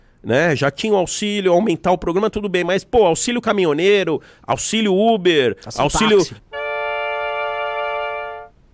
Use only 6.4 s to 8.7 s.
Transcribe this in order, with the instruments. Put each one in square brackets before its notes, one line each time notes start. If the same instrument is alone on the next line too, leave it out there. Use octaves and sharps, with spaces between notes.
[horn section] A4 D5 F5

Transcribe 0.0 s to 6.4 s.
né? Já tinha o auxílio, aumentar o programa, tudo bem, mas, pô, auxílio caminhoneiro, auxílio Uber, assim, auxílio táxi.